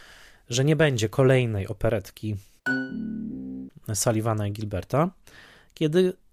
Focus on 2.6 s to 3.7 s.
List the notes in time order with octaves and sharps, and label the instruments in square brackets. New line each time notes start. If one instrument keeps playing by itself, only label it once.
[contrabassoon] C3 [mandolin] F#6
[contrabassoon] D1
C2